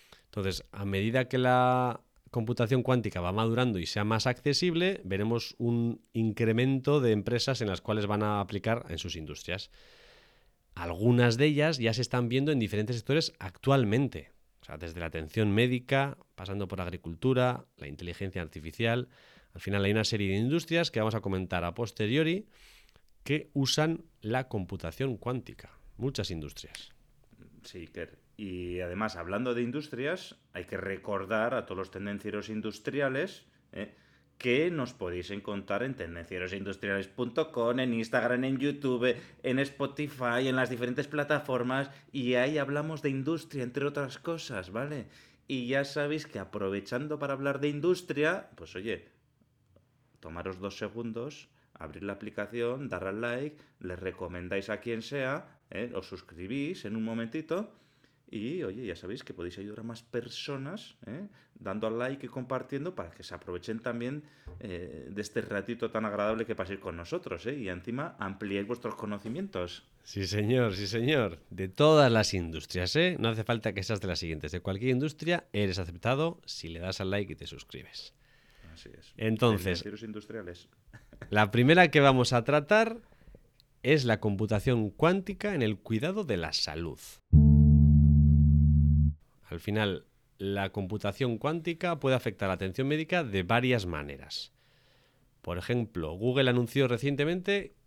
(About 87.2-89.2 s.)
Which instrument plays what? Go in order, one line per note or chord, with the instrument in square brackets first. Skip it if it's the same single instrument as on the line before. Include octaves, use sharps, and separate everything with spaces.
[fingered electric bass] D#2 D3 D#3 A3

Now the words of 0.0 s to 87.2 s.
Entonces, a medida que la computación cuántica va madurando y sea más accesible, veremos un incremento de empresas en las cuales van a aplicar en sus industrias. Algunas de ellas ya se están viendo en diferentes sectores actualmente, o sea, desde la atención médica, pasando por agricultura, la inteligencia artificial. Al final hay una serie de industrias que vamos a comentar a posteriori que usan la computación cuántica. Muchas industrias. Sí, Y además, hablando de industrias, hay que recordar a todos los tendencieros industriales ¿eh? Que nos podéis encontrar en tendencierosindustriales.com, en Instagram, en YouTube, en Spotify, en las diferentes plataformas y ahí hablamos de industria, entre otras cosas, ¿vale? Y ya sabéis que aprovechando para hablar de industria, pues oye, tomaros dos segundos, abrir la aplicación, dar al like, le recomendáis a quien sea, ¿eh? os suscribís en un momentito y oye, ya sabéis que podéis ayudar a más personas ¿eh? dando al like y compartiendo para que se aprovechen también eh, de este ratito tan agradable que paséis con nosotros ¿eh? y encima ampliéis vuestros conocimientos. Sí, señor, sí, señor. De todas las industrias, ¿eh? No hace falta que seas de las siguientes. De cualquier industria eres aceptado si le das al like y te suscribes. Así es. Entonces, industriales. La primera que vamos a tratar es la computación cuántica en el cuidado de la salud.